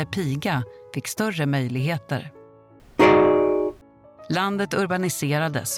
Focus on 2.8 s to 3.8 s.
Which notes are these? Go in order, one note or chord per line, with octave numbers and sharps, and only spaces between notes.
D#4 F#4 G#4 B4 D5 D#5